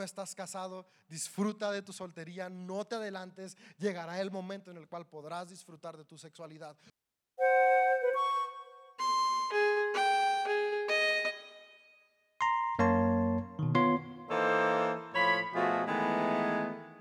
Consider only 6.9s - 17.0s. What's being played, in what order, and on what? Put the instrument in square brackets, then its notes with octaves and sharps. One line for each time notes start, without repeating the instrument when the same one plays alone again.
[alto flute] C5 [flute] F#5
[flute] B4
C#6
[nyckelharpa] C6
G#4
G5
G#4
D#5
[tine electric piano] A#5 C6
F#2 A#3 C#5 A5 C6
B2 D#3
B3 F4 C#5 C6
[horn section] E3 A#3 D#4 A4 C5
A2 F3 C#5 B5
B2 F3 A3 F4 F#4 G#4
D#3 E3 G#3 A3 B3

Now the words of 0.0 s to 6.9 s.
estás casado, disfruta de tu soltería, no te adelantes, llegará el momento en el cual podrás disfrutar de tu sexualidad.